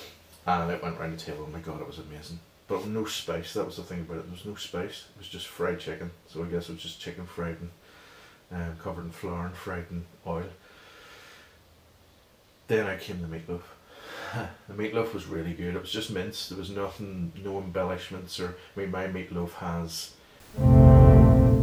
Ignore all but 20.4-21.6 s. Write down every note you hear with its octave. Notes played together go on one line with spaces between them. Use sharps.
F1 A#1 D#2 C3 A3 C4